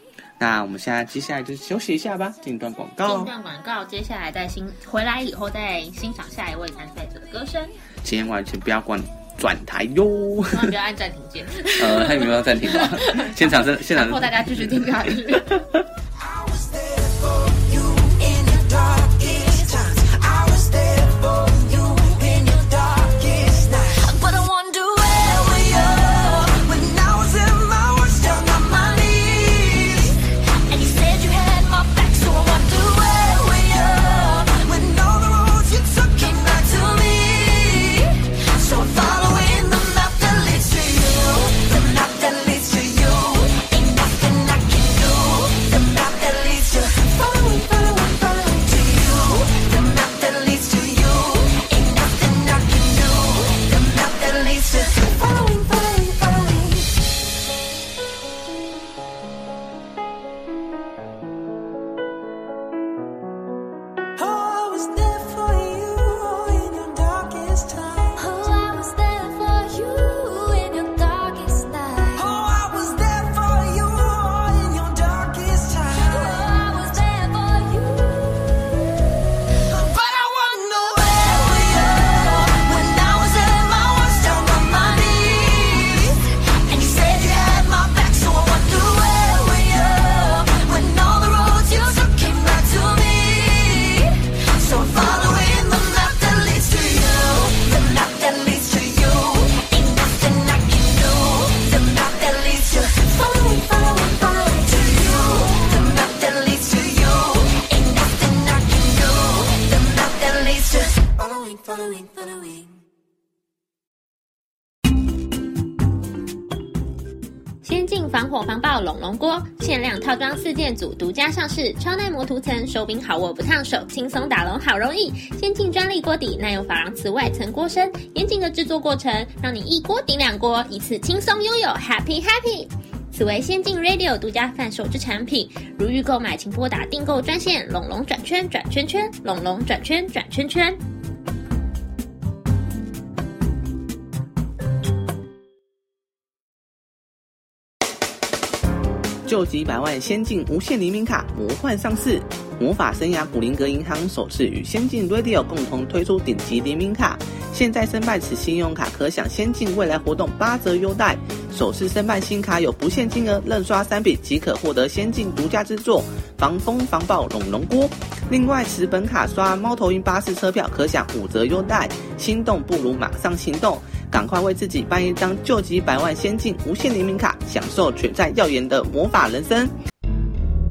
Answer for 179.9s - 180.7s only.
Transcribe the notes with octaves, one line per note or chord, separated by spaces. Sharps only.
G1 A2
D1 A1